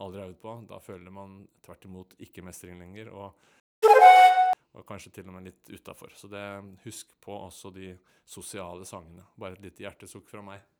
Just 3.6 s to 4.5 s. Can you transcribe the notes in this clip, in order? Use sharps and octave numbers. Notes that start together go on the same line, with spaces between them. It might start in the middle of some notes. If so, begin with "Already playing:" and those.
A4
G#5
C5
F#5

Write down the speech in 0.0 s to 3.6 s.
aldri har øvd på. Da føler man tvert imot ikke mestring lenger, og,